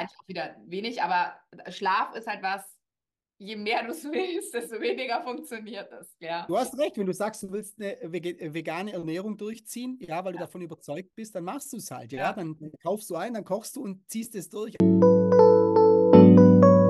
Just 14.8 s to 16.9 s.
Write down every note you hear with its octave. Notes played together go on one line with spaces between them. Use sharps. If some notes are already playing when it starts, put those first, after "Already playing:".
Already playing: G#2 F#3 C#4 E4 A4
B4
B4
A4
A4
G#2 F#3 B3 D4 A4
B4
C#5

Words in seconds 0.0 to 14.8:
eigentlich auch wieder wenig, aber Schlaf ist halt was, je mehr du es willst, desto weniger funktioniert es. Ja. Du hast recht, wenn du sagst, du willst eine vege- äh, vegane Ernährung durchziehen, ja, weil du Ja. davon überzeugt bist, dann machst du es halt, ja. Ja. Dann kaufst du ein, dann kochst du und ziehst es durch.